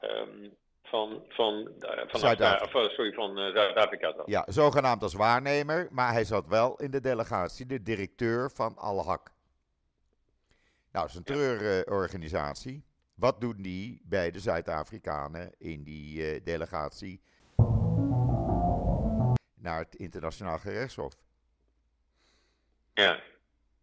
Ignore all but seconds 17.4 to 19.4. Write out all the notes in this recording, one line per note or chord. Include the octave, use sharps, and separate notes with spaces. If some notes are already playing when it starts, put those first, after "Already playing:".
A2
E3
C#4
B2
A1
F2
F#1
E1
A3
B2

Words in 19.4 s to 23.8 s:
naar het internationaal gerechtshof? Ja.